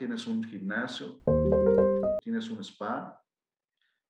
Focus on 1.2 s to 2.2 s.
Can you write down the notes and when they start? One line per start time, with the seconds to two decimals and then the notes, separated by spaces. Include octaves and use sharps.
1.27 D#2 C5
1.44 G3
1.52 C5
1.61 G3
1.66 A#4
1.78 G3 C5
2.03 D#5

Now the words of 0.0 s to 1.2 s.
tienes un gimnasio,